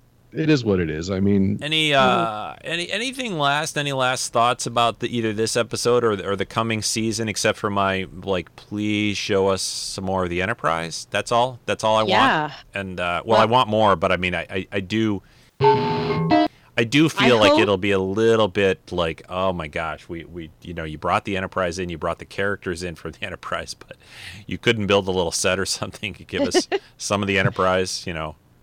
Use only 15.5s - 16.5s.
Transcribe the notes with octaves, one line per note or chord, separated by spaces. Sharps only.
C#3 G4 G#4 A5
D#2 B2
G4
D#4 E4 F5